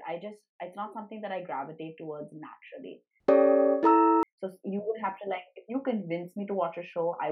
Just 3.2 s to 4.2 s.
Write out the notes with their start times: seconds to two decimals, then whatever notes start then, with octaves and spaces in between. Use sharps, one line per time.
3.28 C#4 G4 A4 C#5 D5
3.83 E4 A4 A#5 E6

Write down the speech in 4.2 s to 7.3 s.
So you would have to like, if you convince me to watch a show, I